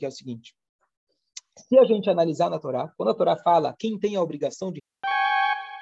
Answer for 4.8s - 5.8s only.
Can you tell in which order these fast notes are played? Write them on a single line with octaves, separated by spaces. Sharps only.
G5 C#6 G#5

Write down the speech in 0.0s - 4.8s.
que é o seguinte. Se a gente analisar na Torá, quando a Torá fala quem tem a obrigação de